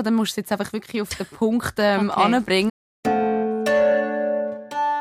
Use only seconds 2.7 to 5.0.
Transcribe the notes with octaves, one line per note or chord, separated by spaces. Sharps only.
F3 A3 F#5
D4 C#5
D4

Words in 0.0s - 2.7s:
Dann musst du es jetzt einfach wirklich auf den Punkt ähm, Okay. anbringen.